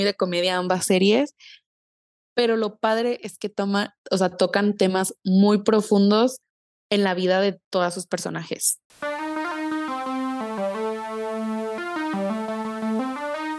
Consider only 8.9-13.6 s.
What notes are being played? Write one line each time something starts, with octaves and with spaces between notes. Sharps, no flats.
D4
D#4
D#4
F4
D#4
D#4
C4
C4
A3
G3
A3
F4
D#4
G3
A3
A3
A3
A3
C4
D4
D#4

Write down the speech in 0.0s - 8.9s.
de comedia ambas series, pero lo padre es que toma, o sea, tocan temas muy profundos en la vida de todos sus personajes.